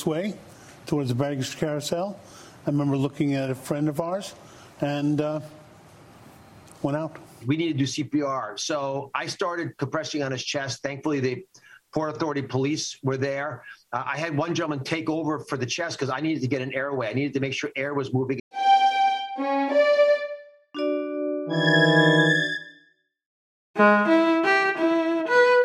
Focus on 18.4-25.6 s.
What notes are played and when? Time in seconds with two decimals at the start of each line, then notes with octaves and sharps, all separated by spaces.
18.57 G5
19.38 C#4
19.72 D5
20.74 D4 F#4 D5
21.48 D#3 E3 G#6 A6
23.77 G#3
24.08 E4
24.45 G4
24.78 E4
25.28 B4